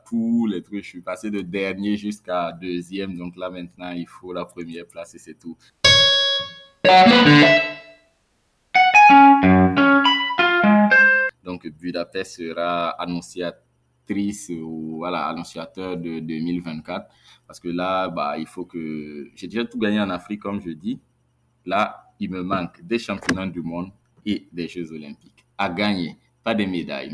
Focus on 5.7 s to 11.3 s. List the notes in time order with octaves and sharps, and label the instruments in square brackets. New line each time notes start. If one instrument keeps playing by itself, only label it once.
[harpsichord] C#5
[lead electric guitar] C#5 F#5
A#3 B4
D3
E5
F#5
G#5
C#4
F#2
C#4
B5
F4
G#3
C5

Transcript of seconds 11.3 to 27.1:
Donc, Budapest sera annonciatrice ou, voilà, annonciateur de 2024. Parce que là, bah, il faut que, j'ai déjà tout gagné en Afrique, comme je dis. Là, il me manque des championnats du monde et des Jeux olympiques à gagner pas des médailles.